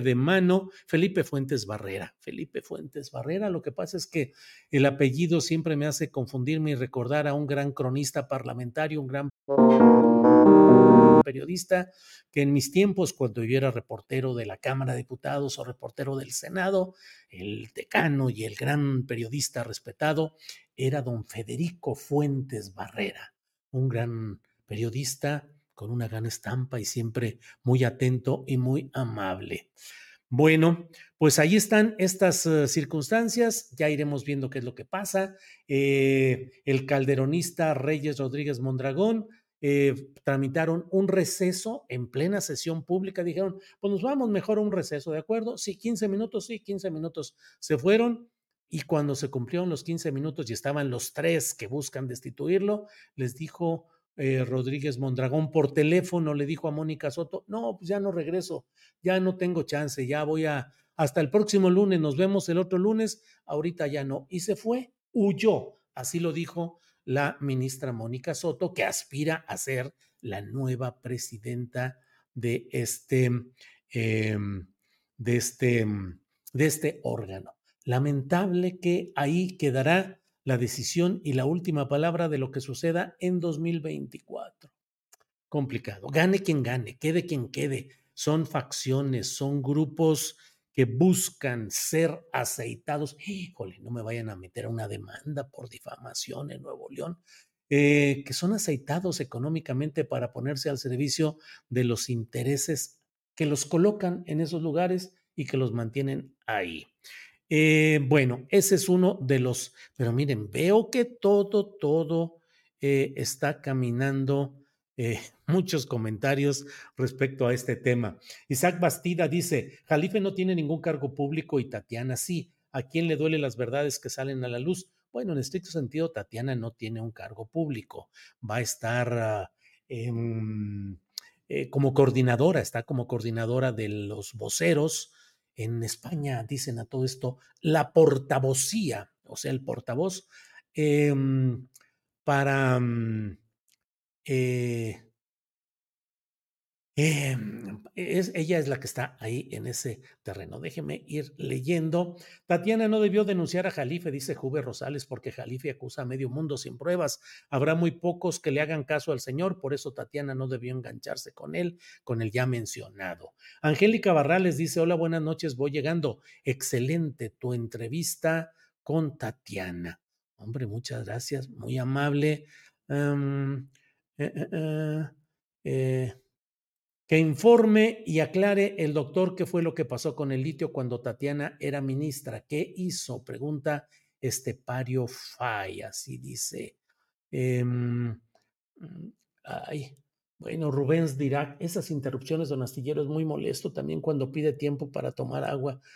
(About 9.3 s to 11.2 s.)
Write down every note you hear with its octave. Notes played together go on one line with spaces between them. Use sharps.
C#3
C3 A#3
B2 A#3
A#2 A#3
B2 D#4
D#3 G3
B2
A#3